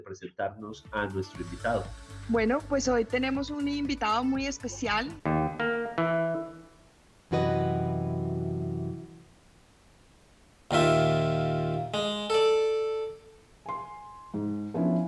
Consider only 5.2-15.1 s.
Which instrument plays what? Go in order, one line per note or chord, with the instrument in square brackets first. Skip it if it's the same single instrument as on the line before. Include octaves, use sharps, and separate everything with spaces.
[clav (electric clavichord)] D#2
A#3
E3
[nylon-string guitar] F#2 C3 E3 F#4 B4 D#5
[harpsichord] D#2 A#2 F4 E5
G#3
A4 D5
[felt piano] G#5 C6
G#2
F3 B3 C#4 D4 E4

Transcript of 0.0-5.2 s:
presentarnos a nuestro invitado. Bueno, pues hoy tenemos un invitado muy especial.